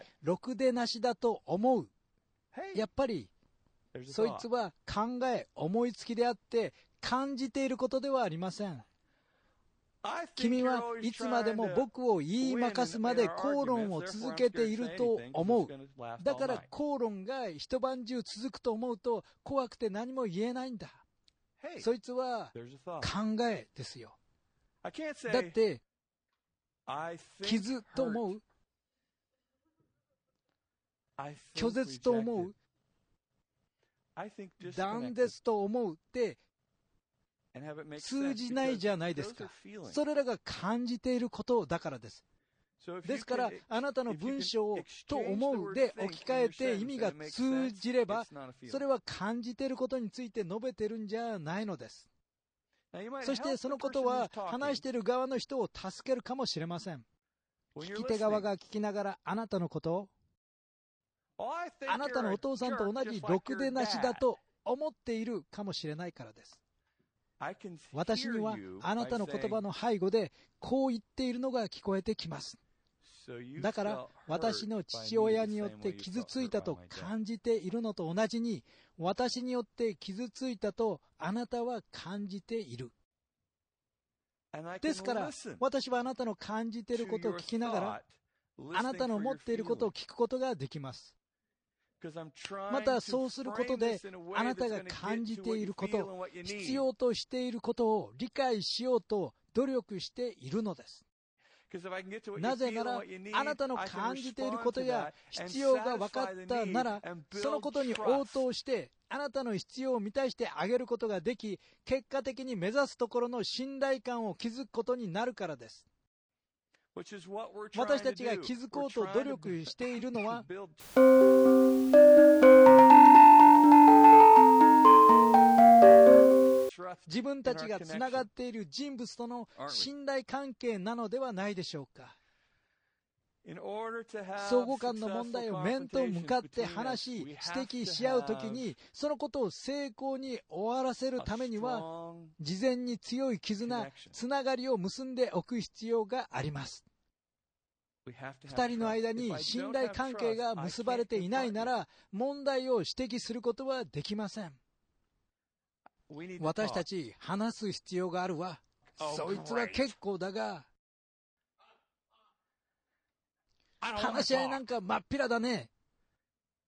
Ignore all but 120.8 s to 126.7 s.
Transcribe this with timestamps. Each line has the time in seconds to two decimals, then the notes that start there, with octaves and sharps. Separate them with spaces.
120.96 C4 C5
121.21 G4
121.45 C4
121.69 C4
121.94 D#4 D5
122.17 D#4
122.42 C4 C5
122.66 C4 A#5
122.79 A#5
122.90 D4 A5
123.06 A#5
123.15 F4 A5
123.40 D4 A#5
123.55 A#5
123.64 D4
123.72 A5
123.88 A4 G5
124.04 A5
124.13 A4
124.20 A#5
124.36 C4 A#5
124.61 D#4 A#5
124.85 A4 C6
125.09 A#3 A#5
125.34 A#3 G5
125.58 A#3 F5
125.82 G4 D5
126.06 C4 C5
126.31 G4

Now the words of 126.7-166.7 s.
自分たちがつながっている人物との信頼関係なのではないでしょうか。相互間の問題を面と向かって話し、指摘し合うときに、そのことを成功に終わらせるためには、事前に強い絆、つながりを結んでおく必要があります。二人の間に信頼関係が結ばれていないなら、問題を指摘することはできません。私たち話す必要があるわ。そいつは結構だが、話し合いなんか真っ平だね。